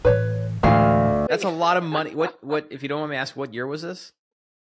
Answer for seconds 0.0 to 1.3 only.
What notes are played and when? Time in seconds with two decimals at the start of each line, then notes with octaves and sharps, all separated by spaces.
0.05 A2 E3 B4 C#5
0.63 D2 A2 E3 G#3 D4 F4 F5